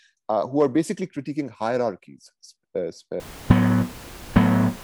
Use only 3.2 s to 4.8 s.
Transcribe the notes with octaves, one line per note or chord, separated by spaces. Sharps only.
A2 F#3 B3
A2 F#3 B3